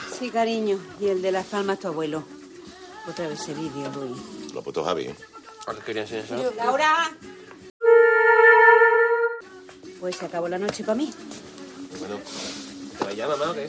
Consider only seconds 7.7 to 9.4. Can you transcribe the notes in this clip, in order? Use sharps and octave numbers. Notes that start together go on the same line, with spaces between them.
A4 A#4 F6